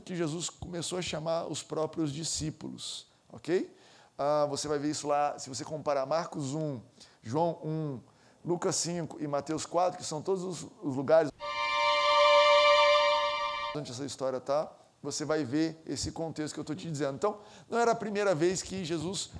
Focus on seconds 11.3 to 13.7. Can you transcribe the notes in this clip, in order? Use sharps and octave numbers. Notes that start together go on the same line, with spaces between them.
D5 A#5 C6 D6